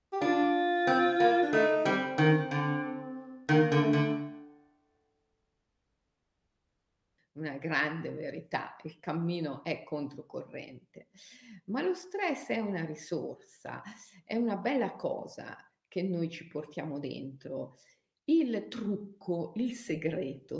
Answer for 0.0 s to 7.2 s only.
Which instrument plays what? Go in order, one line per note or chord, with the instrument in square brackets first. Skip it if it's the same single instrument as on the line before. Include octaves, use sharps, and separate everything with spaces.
[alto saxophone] G4
[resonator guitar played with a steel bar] D4 [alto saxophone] F4
[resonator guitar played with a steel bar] C4
A#3
[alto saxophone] D4
[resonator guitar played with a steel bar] A3 [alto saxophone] D#4
[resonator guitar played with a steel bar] G3 [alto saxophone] C4
[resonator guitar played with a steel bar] D#3
D3
[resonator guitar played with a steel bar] D#3 [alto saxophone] A#3
[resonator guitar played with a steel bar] D3
[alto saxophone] A3
[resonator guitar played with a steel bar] D3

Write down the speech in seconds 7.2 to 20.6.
una grande verità, il cammino è controcorrente, ma lo stress è una risorsa, è una bella cosa che noi ci portiamo dentro. Il trucco, il segreto